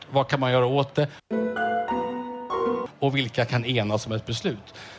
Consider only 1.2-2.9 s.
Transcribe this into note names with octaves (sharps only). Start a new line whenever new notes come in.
A3 B4
F5 F#6
B3 A#5
A#4 C6 C#6
B3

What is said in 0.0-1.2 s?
Vad kan man göra åt det?